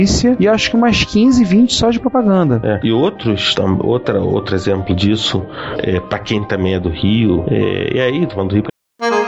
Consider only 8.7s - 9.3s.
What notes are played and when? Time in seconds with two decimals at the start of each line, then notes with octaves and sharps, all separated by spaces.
9.02 A#3
9.11 G#3